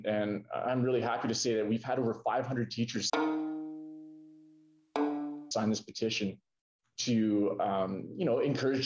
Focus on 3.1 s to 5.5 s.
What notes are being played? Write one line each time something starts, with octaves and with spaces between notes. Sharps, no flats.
D#3
D3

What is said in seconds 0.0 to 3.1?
And I'm really happy to say that we've had over 500 teachers